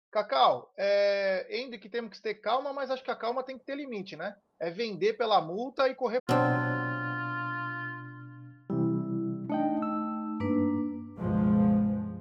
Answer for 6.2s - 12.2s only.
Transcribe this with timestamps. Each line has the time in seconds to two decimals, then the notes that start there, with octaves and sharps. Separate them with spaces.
6.29 B2 F#3 C4 D4 F4
8.70 C3 E3 G3 E4
9.50 A3 D4 D#4 D#5 G5
9.82 E6
10.40 G2 A#3 D4 B4
11.17 C#2 G2 B2 F3 G#3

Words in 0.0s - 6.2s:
Cacau, é, ainda que temos que ter calma, mas acho que a calma tem que ter limite, né? É vender pela multa e correr